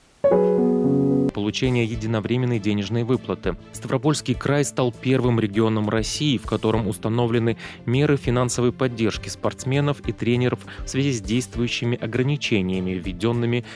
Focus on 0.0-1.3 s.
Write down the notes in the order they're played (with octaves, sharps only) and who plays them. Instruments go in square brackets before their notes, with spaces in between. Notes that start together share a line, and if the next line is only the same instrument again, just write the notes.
[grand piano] C#5
F#3 G#4 B4
B3
C#3
B3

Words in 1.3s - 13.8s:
получение единовременной денежной выплаты. Ставропольский край стал первым регионом России, в котором установлены меры финансовой поддержки спортсменов и тренеров в связи с действующими ограничениями, введенными